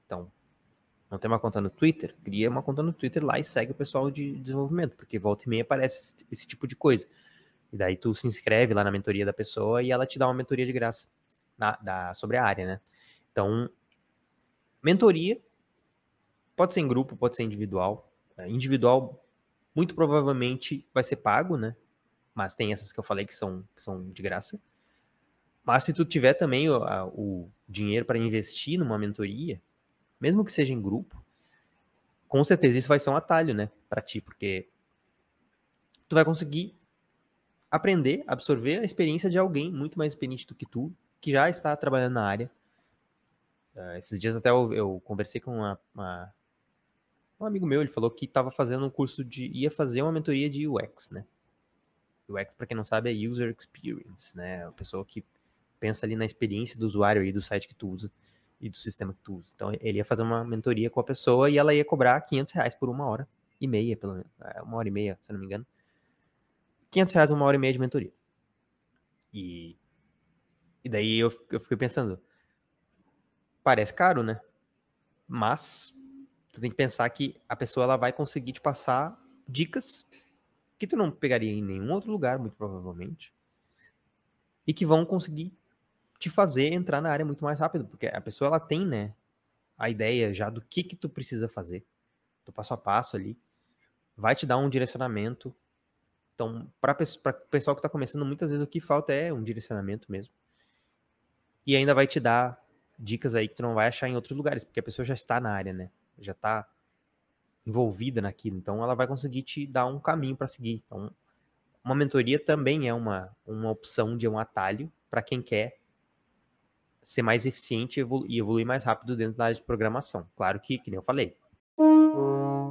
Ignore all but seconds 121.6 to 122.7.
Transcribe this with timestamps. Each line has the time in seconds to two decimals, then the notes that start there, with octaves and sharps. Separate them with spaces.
121.78 D#4
122.13 C#3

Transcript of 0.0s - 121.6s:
Então, não tem uma conta no Twitter? Cria uma conta no Twitter lá e segue o pessoal de desenvolvimento, porque volta e meia aparece esse tipo de coisa. E daí tu se inscreve lá na mentoria da pessoa e ela te dá uma mentoria de graça na, da, sobre a área, né? Então, mentoria pode ser em grupo, pode ser individual. É, individual muito provavelmente vai ser pago, né? Mas tem essas que eu falei que são, que são de graça. Mas se tu tiver também o, a, o dinheiro para investir numa mentoria, mesmo que seja em grupo, com certeza isso vai ser um atalho, né, para ti, porque tu vai conseguir aprender, absorver a experiência de alguém muito mais experiente do que tu, que já está trabalhando na área. Uh, esses dias até eu, eu conversei com uma, uma um amigo meu, ele falou que estava fazendo um curso de. ia fazer uma mentoria de UX, né? UX, para quem não sabe, é User Experience, né? A pessoa que pensa ali na experiência do usuário e do site que tu usa e do sistema que tu usa. Então, ele ia fazer uma mentoria com a pessoa e ela ia cobrar 500 reais por uma hora e meia, pelo menos. É, uma hora e meia, se não me engano. 500 reais uma hora e meia de mentoria. E, e daí eu, eu fiquei pensando, parece caro, né? Mas tu tem que pensar que a pessoa ela vai conseguir te passar dicas que tu não pegaria em nenhum outro lugar, muito provavelmente, e que vão conseguir te fazer entrar na área muito mais rápido, porque a pessoa ela tem, né, a ideia já do que que tu precisa fazer, do passo a passo ali, vai te dar um direcionamento. Então, para o pessoal que está começando, muitas vezes o que falta é um direcionamento mesmo. E ainda vai te dar dicas aí que tu não vai achar em outros lugares, porque a pessoa já está na área, né? Já está envolvida naquilo, então ela vai conseguir te dar um caminho para seguir. Então, uma mentoria também é uma, uma opção de um atalho para quem quer ser mais eficiente e, evolu e evoluir mais rápido dentro da área de programação. Claro que, que nem eu falei,